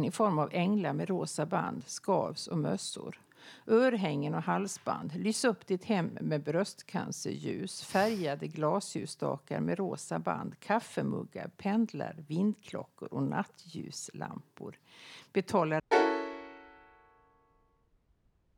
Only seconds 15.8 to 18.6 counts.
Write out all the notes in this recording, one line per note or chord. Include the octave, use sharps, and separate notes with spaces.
C#4 E4 F#4 A4 A#4